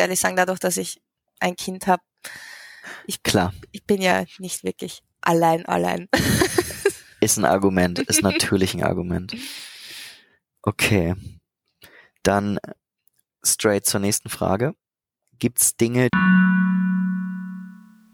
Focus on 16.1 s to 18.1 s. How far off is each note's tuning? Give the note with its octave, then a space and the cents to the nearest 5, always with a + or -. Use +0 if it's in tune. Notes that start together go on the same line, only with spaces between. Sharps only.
F#3 +0 A3 +0